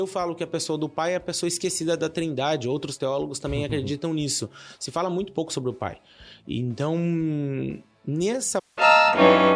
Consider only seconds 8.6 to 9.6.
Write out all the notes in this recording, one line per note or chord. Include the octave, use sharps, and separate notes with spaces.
D#5 F5 A5 A#5 E6
G2 E3 F#3 C#4 D#4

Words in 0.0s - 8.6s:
eu falo que a pessoa do Pai é a pessoa esquecida da Trindade. Outros teólogos também uhum. acreditam nisso. Se fala muito pouco sobre o Pai. Então, nessa